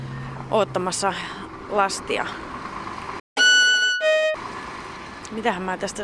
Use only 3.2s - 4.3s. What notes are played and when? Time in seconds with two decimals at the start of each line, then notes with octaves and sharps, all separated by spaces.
3.37 F#6
4.02 D#5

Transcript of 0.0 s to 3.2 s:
oottamassa lastia.